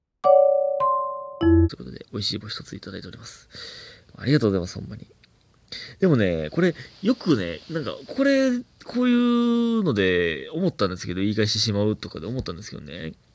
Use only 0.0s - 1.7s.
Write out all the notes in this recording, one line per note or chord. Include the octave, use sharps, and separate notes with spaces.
C#5 D5 F#5 D6
C6
F2 E4